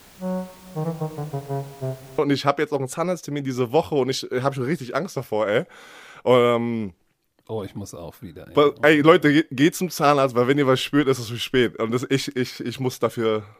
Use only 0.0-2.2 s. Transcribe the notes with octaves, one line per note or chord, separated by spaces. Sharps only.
F#3
D#3
E3
D#3
D3
C#3
C#3
C3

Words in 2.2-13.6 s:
Und ich habe jetzt auch einen Zahnarzttermin diese Woche und ich habe schon richtig Angst davor, ey. Ähm, oh, ich muss auch wieder. Ja. Ey, Leute, geht, zum Zahnarzt, weil wenn ihr was spürt, ist es zu spät. Und das, ich, ich, ich muss dafür,